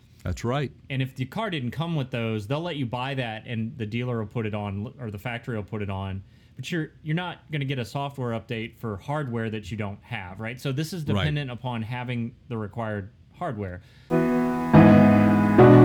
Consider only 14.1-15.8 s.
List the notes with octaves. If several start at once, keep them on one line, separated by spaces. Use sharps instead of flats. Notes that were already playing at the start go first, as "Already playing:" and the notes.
Already playing: E3 B3 F#4
G#2 E3 G#3 B3
B2 G#3 D4 F#4